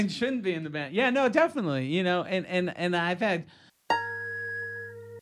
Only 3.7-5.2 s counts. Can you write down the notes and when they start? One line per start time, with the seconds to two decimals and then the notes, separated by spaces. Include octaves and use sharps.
3.90 G#2 A#4 A#5 G#6